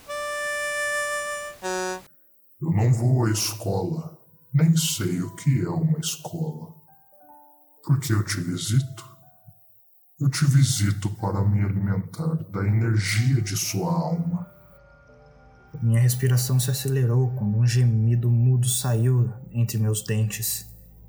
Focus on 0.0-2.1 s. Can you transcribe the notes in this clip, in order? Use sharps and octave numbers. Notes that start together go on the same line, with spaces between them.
D5
F#3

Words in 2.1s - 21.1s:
Eu não vou à escola, nem sei o que é uma escola. Por que eu te visito? Eu te visito para me alimentar da energia de sua alma. Minha respiração se acelerou quando um gemido mudo saiu entre meus dentes.